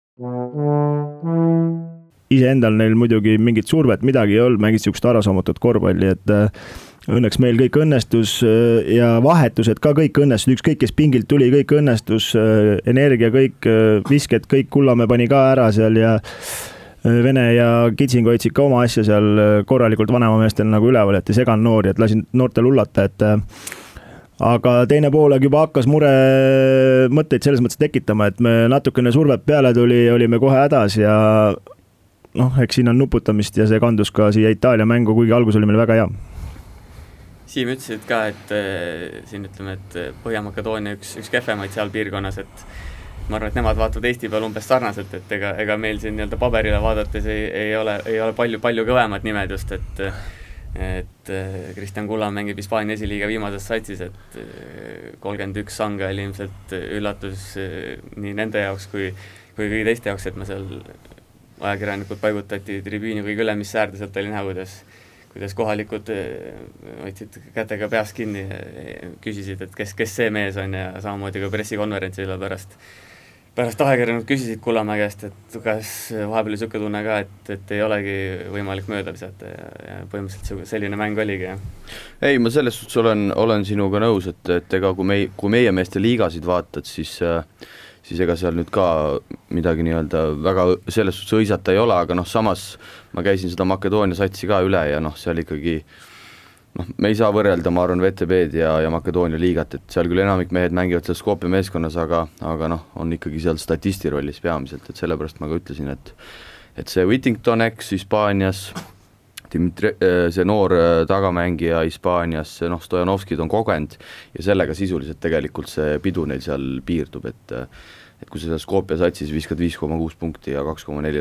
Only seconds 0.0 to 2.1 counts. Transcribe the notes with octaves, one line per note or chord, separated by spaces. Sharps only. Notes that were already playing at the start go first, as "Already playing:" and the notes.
B2
D3
E3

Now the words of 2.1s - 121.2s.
iseendal neil muidugi mingit survet midagi ei olnud, mängisid sihukest ärasammutud korvpalli, et äh, õnneks meil kõik õnnestus äh, ja vahetused ka kõik õnnestusid, ükskõik kes pingilt tuli, kõik õnnestus, äh, energia, kõik visked, kõik Kullamäe pani ka ära seal ja Vene ja Kitsing hoidsid ka oma asja seal korralikult vanemameestel nagu üleval, et ei seganud noori, et lasin noortel hullata, et aga teine poolaeg juba hakkas muremõtteid selles mõttes tekitama, et me natukene survet peale tuli, olime kohe hädas ja noh, eks siin on nuputamist ja see kandus ka siia Itaalia mängu, kuigi algus oli meil väga hea. Siim, ütlesid ka, et äh, siin ütleme, et Põhja-Makedoonia üks, üks kehvemaid seal piirkonnas, et ma arvan, et nemad vaatavad Eesti peale umbes sarnaselt, et ega, ega meil siin nii-öelda paberile vaadates ei, ei ole, ei ole palju, palju kõvemad nimed just, et et Kristjan Kulla mängib Hispaania esiliiga viimases satsis, et kolmkümmend üks sange oli ilmselt üllatus nii nende jaoks kui, kui kõigi teiste jaoks, et me seal, ajakirjanikud paigutati tribüüni kõige ülemisse äärde, sealt oli näha, kuidas kuidas kohalikud hoidsid kätega peast kinni, küsisid, et kes, kes see mees on ja samamoodi ka pressikonverentsil pärast pärast ajakirjanikud küsisid Kullamäe käest, et kas vahepeal oli niisugune tunne ka, et, et ei olegi võimalik mööda visata ja, ja põhimõtteliselt selline mäng oligi, jah? ei, ma selles suhtes olen, olen sinuga nõus, et, et ega kui me, kui meie meeste liigasid vaatad, siis siis ega seal nüüd ka midagi nii-öelda väga selles suhtes hõisata ei ole, aga noh, samas ma käisin seda Makedoonia satsi ka üle ja noh, seal ikkagi noh, me ei saa võrrelda, ma arvan, VTB-d ja, ja Makedoonia liigat, et seal küll enamik mehed mängivad seal Skopje meeskonnas, aga, aga noh, on ikkagi seal statisti rollis peamiselt, et sellepärast ma ka ütlesin, et et see Whittington eks Hispaanias, Dmitri, äh, see noor äh, tagamängija Hispaanias, noh, Stojanovskid on kogenud ja sellega sisuliselt tegelikult see pidu neil seal piirdub, et et kui sa seal Skopje satsis viskad viis koma kuus punkti ja kaks koma neli